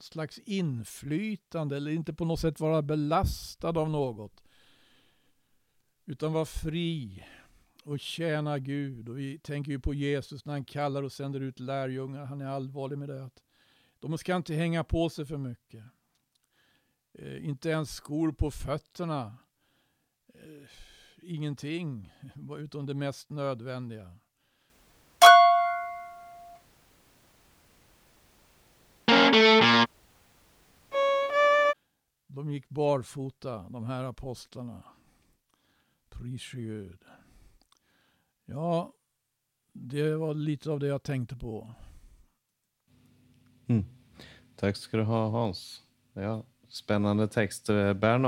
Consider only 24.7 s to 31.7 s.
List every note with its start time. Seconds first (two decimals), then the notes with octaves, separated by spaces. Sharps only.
25.22 F5 C#6 E6 F#6
29.09 A#3 C#4
29.33 A3
29.62 A#2
30.93 C#5
31.33 D5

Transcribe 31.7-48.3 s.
De gick barfota, de här apostlarna. Pris Gud. Ja, det var lite av det jag tänkte på. Mm. Tack ska du ha Hans. Ja, spännande text. Eh, Berno,